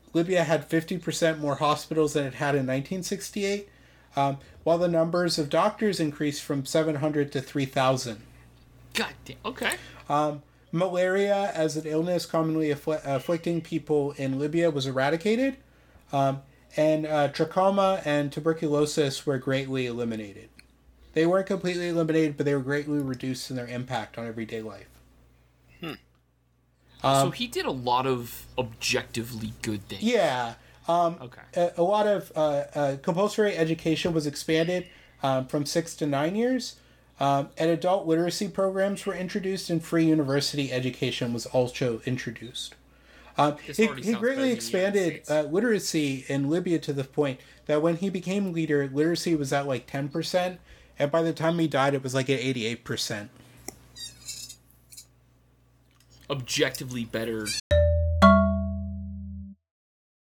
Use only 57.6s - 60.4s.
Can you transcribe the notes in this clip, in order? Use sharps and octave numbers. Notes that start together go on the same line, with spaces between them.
E2 D5
G3 E5 C#6 F6